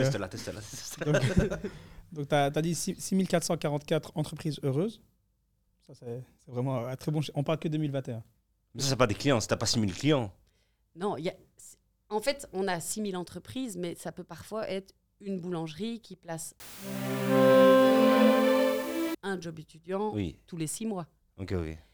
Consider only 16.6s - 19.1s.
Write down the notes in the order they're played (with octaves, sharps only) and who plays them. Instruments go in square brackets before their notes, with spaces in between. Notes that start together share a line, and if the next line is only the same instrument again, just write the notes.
[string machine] C3 G3
[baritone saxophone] C4
[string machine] A3 B4 D5
A4 D5
E4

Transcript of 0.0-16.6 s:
euh, Teste-la, teste-la. teste-la. donc, tu as, dit six- 6444 entreprises heureuses. Ça, c'est c'est vraiment un très bon chiffre. On parle que 2021. Mais ça, c'est pas des clients, si t'as pas 6000 clients. Non, il y a... en fait, on a 6000 entreprises, mais ça peut parfois être une boulangerie qui place